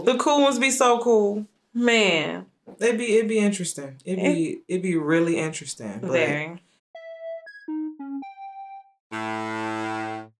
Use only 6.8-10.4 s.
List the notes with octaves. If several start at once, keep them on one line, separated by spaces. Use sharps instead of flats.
E5
G#6
D#4
C#4
G5
A2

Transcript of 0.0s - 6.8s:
The cool ones be so cool. Man, It'd be it'd be interesting. It'd be it'd be really interesting. But very.